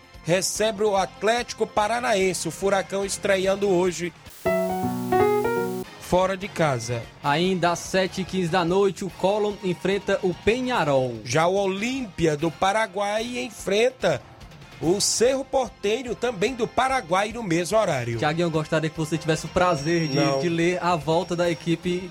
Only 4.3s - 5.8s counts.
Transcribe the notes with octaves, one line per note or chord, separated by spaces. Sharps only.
F#3 E5
F#5
B2
F#4
B2 G#4
A#4
F#3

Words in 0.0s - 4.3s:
recebe o Atlético Paranaense, o Furacão estreando hoje